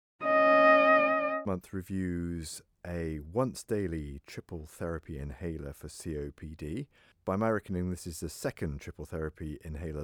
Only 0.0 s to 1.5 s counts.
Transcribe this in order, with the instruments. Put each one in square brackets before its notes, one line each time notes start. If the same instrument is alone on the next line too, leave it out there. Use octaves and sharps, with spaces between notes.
[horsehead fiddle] C#4 D#5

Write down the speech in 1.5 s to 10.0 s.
month reviews a once daily triple therapy inhaler for COPD. By my reckoning, this is the second triple therapy inhaler